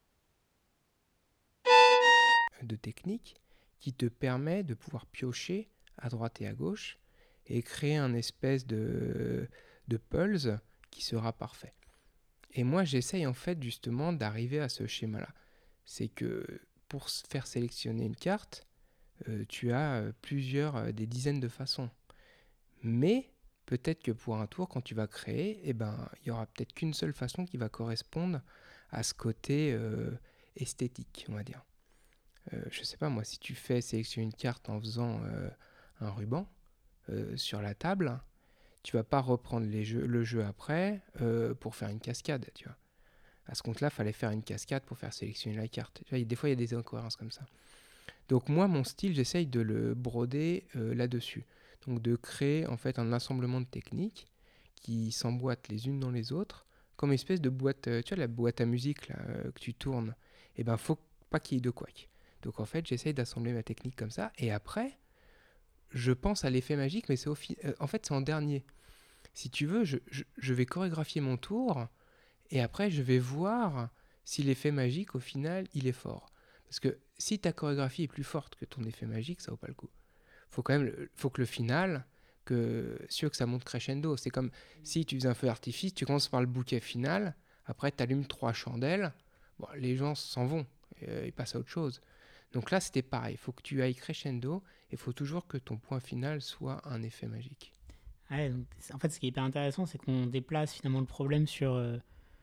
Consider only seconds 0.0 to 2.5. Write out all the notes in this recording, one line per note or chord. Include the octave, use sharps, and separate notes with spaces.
B4 A5
A#5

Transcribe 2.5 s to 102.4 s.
de techniques qui te permet de pouvoir piocher à droite et à gauche et créer un espèce de, de pulse sera parfait. Et moi, j'essaye en fait justement d'arriver à ce schéma-là c'est que pour faire sélectionner une carte, euh, tu as euh, plusieurs, euh, des dizaines de façons. Mais peut-être que pour un tour, quand tu vas créer, eh ben, il y aura peut-être qu'une seule façon qui va correspondre à ce côté esthétique, on va dire. je sais pas, moi, si tu fais sélectionner une carte en faisant un ruban sur la table, tu vas pas reprendre le jeu après pour faire une cascade, tu vois à ce compte-là, fallait faire une cascade pour faire sélectionner la carte. des fois, il y a des incohérences comme ça. Donc moi, mon style, j'essaye de le broder euh, là-dessus. Donc de créer en fait un assemblement de techniques qui s'emboîtent les unes dans les autres, comme une espèce de boîte, euh, tu vois la boîte à musique euh, que tu tournes. Et eh ben faut pas qu'il y ait de couac. Donc en fait, j'essaye d'assembler ma technique comme ça. Et après, je pense à l'effet magique, mais c'est en fait c'est en dernier. Si tu veux, je, vais chorégraphier mon tour et après, je vais voir si l'effet magique, au final, il est fort. Parce que si ta chorégraphie est plus forte que ton effet magique, ça vaut pas le coup. Faut quand même, faut que le final, que sûr que ça monte crescendo. C'est comme si tu faisais un feu d'artifice, tu commences par le bouquet final, après tu allumes trois chandelles, les gens s'en vont, euh, ils passent à autre chose. Donc là, c'était pareil. Il faut que tu ailles crescendo et il faut toujours que ton point final soit un effet magique. en fait, ce qui est hyper intéressant, c'est qu'on déplace finalement le problème sur euh,